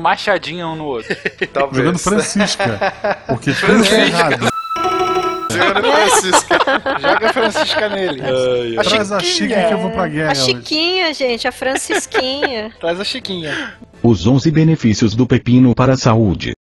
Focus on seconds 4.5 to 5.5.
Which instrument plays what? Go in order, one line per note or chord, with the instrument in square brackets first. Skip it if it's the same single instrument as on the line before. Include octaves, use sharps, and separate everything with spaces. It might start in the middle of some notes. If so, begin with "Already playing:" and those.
Already playing: [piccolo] E6
[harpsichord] E4
F#4
E4
F#4
E4
F#4
E4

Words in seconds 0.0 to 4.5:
machadinha um no outro. Talvez. Jogando Francisca. Porque tudo é errado.